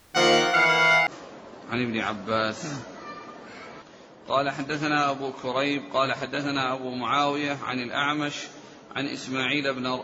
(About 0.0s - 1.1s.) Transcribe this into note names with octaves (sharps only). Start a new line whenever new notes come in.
D#3 F3 A#3 F#5
E3 F5 F#5